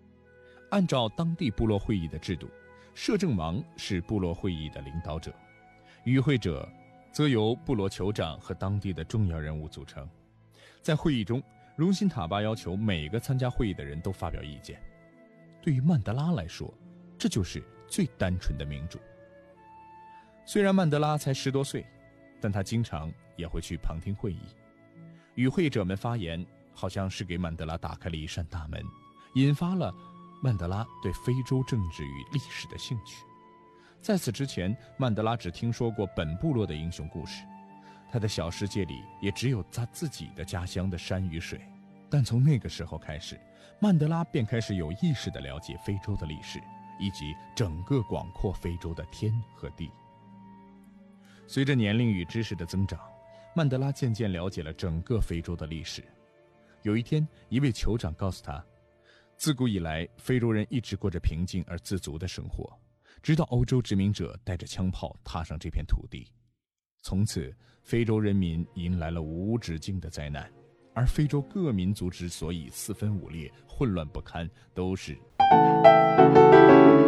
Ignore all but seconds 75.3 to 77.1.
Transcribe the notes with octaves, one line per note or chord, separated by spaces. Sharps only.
G5
C#3 E3 A3 F#5 A5
E5 G5
C#3 E3 A3 F#4 A4
F#4 A4
E4 G4
C#4 E4
D3 A3